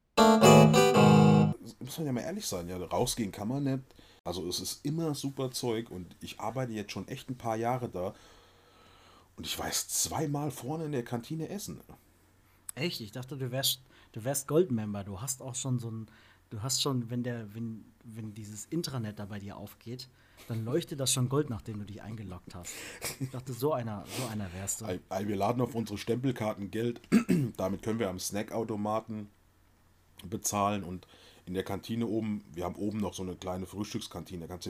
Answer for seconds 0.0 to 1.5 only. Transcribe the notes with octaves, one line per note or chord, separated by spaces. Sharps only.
A3 A#3 D4
D#2 A2 F#4 G#4 B4 D5
B3 G4 B4
G#2 B2 D#3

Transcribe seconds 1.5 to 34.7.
muss man ja mal ehrlich sein, ja, rausgehen kann man nicht. Also es ist immer super Zeug und ich arbeite jetzt schon echt ein paar Jahre da und ich weiß zweimal vorne in der Kantine essen. Echt? Ich dachte, du wärst, du wärst Goldmember. Du hast auch schon so ein, du hast schon, wenn der, wenn, wenn dieses Intranet da bei dir aufgeht, dann leuchtet das schon Gold, nachdem du dich eingeloggt hast. Ich dachte, so einer, so einer wärst du. Wir laden auf unsere Stempelkarten Geld. Damit können wir am Snackautomaten bezahlen und in der Kantine oben, wir haben oben noch so eine kleine Frühstückskantine, da kannst du